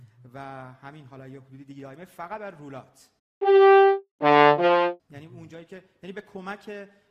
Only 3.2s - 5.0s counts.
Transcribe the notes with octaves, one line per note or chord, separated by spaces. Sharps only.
G4
D3
F3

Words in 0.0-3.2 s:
و همین حالا یه حدودی دیگه فقط برا rule-out.